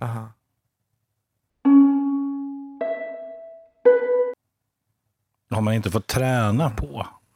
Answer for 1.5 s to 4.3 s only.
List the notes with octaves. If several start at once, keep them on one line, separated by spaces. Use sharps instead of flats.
C#4
E5
B4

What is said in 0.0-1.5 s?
aha.